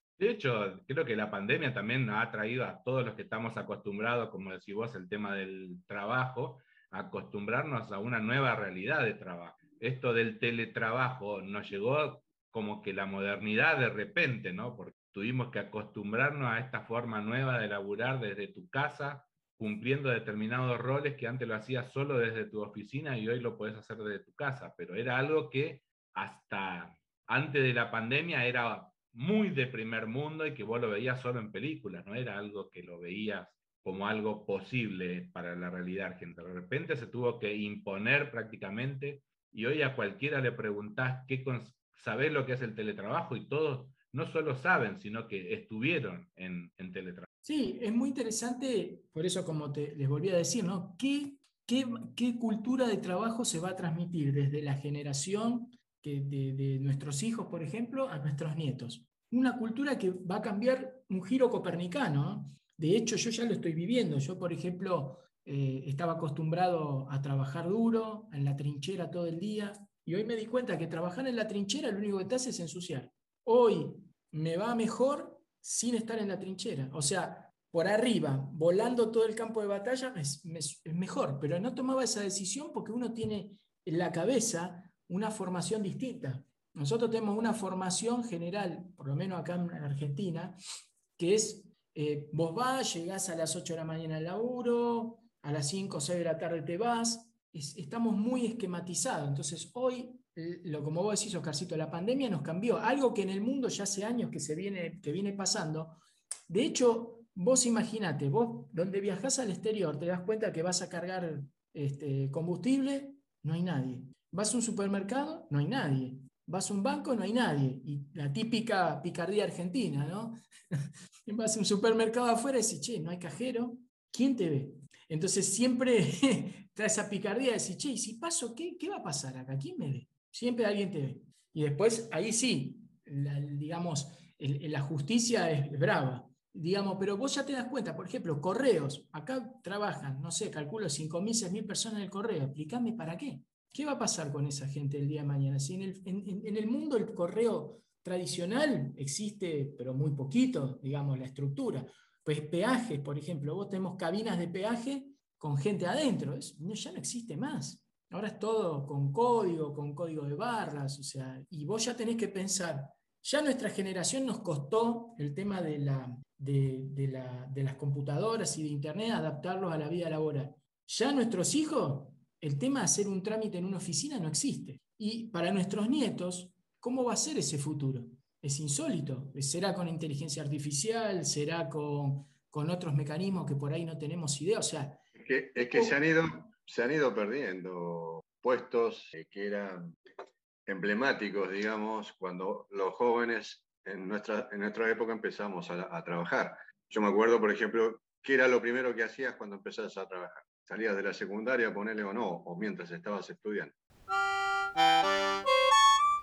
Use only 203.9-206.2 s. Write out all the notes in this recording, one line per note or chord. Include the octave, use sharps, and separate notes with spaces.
G4 F6
E3 G5
G3 D4
C5 C#5
A5 C#6
D6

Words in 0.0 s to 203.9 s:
De hecho, creo que la pandemia también ha traído a todos los que estamos acostumbrados, como decís vos, el tema del trabajo, acostumbrarnos a una nueva realidad de trabajo. Esto del teletrabajo nos llegó como que la modernidad de repente, ¿no? Porque tuvimos que acostumbrarnos a esta forma nueva de laburar desde tu casa, cumpliendo determinados roles que antes lo hacías solo desde tu oficina y hoy lo puedes hacer desde tu casa, pero era algo que hasta antes de la pandemia era muy de primer mundo y que vos lo veías solo en películas, no era algo que lo veías como algo posible para la realidad argentina. De repente se tuvo que imponer prácticamente y hoy a cualquiera le preguntás qué sabés lo que es el teletrabajo y todos no solo saben, sino que estuvieron en, en teletrabajo. Sí, es muy interesante, por eso como te, les volví a decir, ¿no? ¿Qué, qué, qué cultura de trabajo se va a transmitir desde la generación de, nuestros hijos, por ejemplo, a nuestros nietos? Una cultura que va a cambiar un giro copernicano. ¿no? De hecho, yo ya lo estoy viviendo. Yo, por ejemplo, eh, estaba acostumbrado a trabajar duro, en la trinchera todo el día, y hoy me di cuenta que trabajar en la trinchera lo único que te hace es ensuciar. Hoy me va mejor sin estar en la trinchera. O sea, por arriba, volando todo el campo de batalla, es, mejor, pero no tomaba esa decisión porque uno tiene en la cabeza una formación distinta. Nosotros tenemos una formación general, por lo menos acá en Argentina, que es, eh, vos vas, llegás a las 8 de la mañana al laburo, a las 5 o 6 de la tarde te vas, estamos muy esquematizados. Entonces hoy, lo como vos decís, Oscarcito, la pandemia nos cambió. Algo que en el mundo ya hace años que, se viene, que viene pasando. De hecho, vos imaginate, vos donde viajás al exterior te das cuenta que vas a cargar este, combustible, no hay nadie. Vas a un supermercado, no hay nadie. Vas a un banco, no hay nadie. Y la típica picardía argentina, ¿no? vas a un supermercado afuera y dices, che, no hay cajero, ¿quién te ve? Entonces siempre trae esa picardía de decir, che, si paso, ¿qué, ¿qué va a pasar acá? ¿Quién me ve? Siempre alguien te ve. Y después, ahí sí, digamos, la justicia es brava. Digamos, pero vos ya te das cuenta, por ejemplo, correos, acá trabajan, no sé, calculo 5.000, 6.000 personas en el correo, explícame para qué. ¿Qué va a pasar con esa gente el día de mañana? Si en el, en el mundo el correo tradicional existe, pero muy poquito, digamos, la estructura. Pues peajes, por ejemplo, vos tenemos cabinas de peaje con gente adentro, ya no existe más. Ahora es todo con código, con código de barras, o sea, y vos ya tenés que pensar, ya nuestra generación nos costó el tema de, la, de, las computadoras y de Internet adaptarlos a la vida laboral. Ya nuestros hijos, el tema de hacer un trámite en una oficina no existe. Y para nuestros nietos, ¿cómo va a ser ese futuro? es insólito. ¿Será con inteligencia artificial? ¿Será con, otros mecanismos que por ahí no tenemos idea? O sea, es que, se, han ido, se han ido perdiendo puestos eh, que eran emblemáticos, digamos, cuando los jóvenes en nuestra, en nuestra época empezamos a, trabajar. Yo me acuerdo, por ejemplo, qué era lo primero que hacías cuando empezabas a trabajar. Salías de la secundaria, ponele o no, o mientras estabas estudiando.